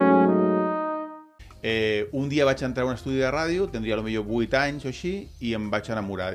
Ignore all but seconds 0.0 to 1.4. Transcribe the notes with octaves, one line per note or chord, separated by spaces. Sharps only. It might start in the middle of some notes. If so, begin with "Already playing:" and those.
Already playing: G#2 F#3 A3 C#4
D#4